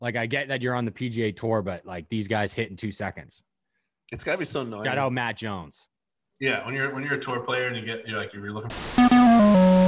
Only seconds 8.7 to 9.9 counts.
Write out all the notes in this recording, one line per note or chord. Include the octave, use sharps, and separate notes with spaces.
B3
B3
A#3
G#3
F#3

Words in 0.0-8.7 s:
Like I get that you're on the PGA tour, but like these guys hit in two seconds. It's gotta be so annoying. Shout out Matt Jones. Yeah, when you're when you're a tour player and you get you're like you're looking